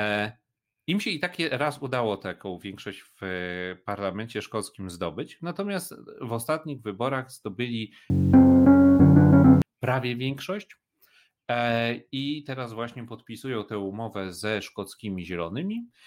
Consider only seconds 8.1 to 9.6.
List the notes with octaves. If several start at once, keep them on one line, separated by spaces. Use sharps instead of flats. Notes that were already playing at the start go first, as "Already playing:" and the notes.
Already playing: F#2 C#3
C4
C#4
F#2 D3 C#4
D4
C#4
C4